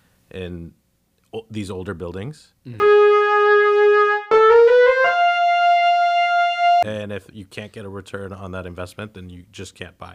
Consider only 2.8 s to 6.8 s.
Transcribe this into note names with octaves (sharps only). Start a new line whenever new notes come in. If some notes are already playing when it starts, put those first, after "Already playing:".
Already playing: G#4
A4
A#4
B4
C5
F5